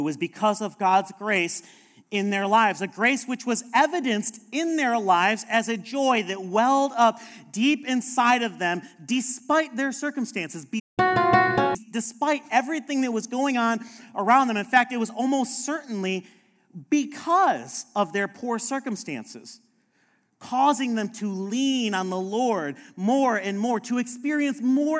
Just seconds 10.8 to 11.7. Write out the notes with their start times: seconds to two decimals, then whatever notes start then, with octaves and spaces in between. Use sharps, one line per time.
10.99 F#4
11.16 F4
11.33 F#4
11.58 C#4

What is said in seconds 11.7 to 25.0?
despite everything that was going on around them. In fact, it was almost certainly because of their poor circumstances, causing them to lean on the Lord more and more, to experience more